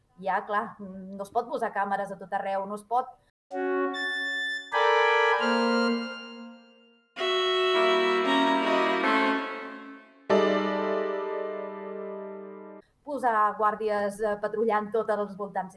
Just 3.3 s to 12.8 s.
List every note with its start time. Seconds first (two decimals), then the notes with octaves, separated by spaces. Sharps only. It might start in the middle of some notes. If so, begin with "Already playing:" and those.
3.53 C#4 F#4
3.94 A6
4.73 A4 A#4 D5 G5 G#5 B5
5.40 A#3 C5 F6
7.16 F#4 E5
7.74 G3 A#3 E4
8.24 C#4 A#5
8.62 F#4 D#5
9.03 A3 C#4 C5
10.30 G3 G#3 D#4 A4 D5 E5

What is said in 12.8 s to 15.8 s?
posar guàrdies eh, patrullant tot als voltants.